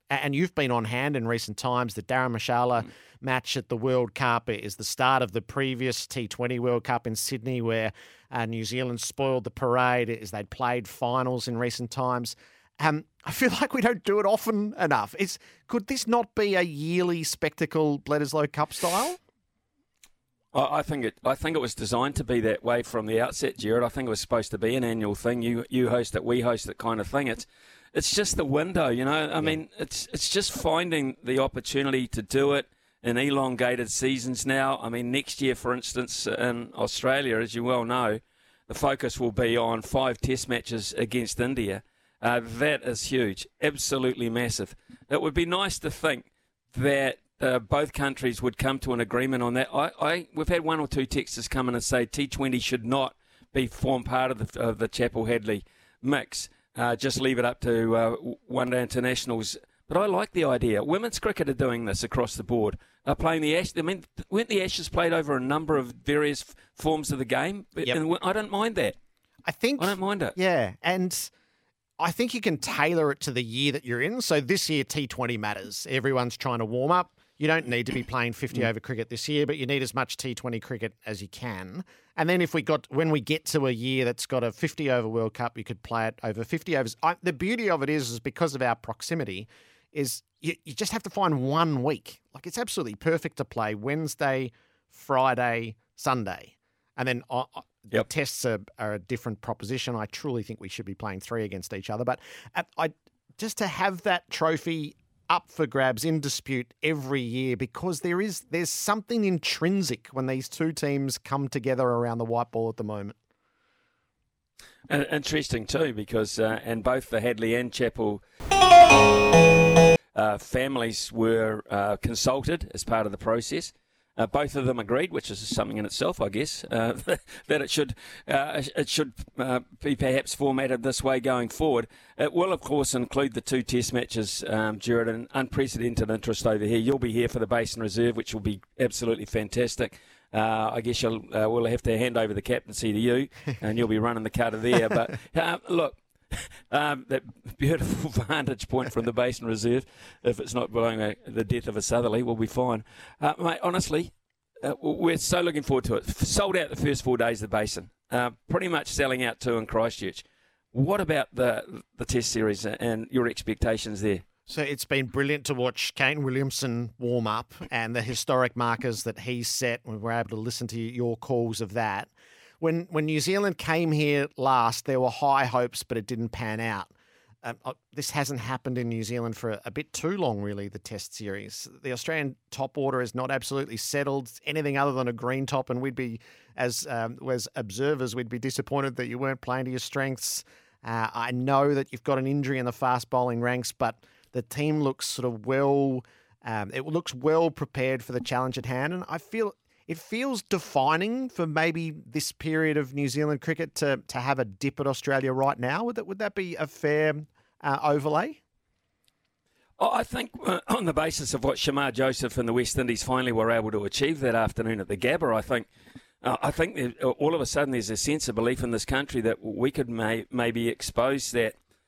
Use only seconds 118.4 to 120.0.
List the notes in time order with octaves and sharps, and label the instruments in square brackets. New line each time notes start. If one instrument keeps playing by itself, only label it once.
[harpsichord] G4
F#4
F4
E4
G#2 C#4 D#4
E3
E3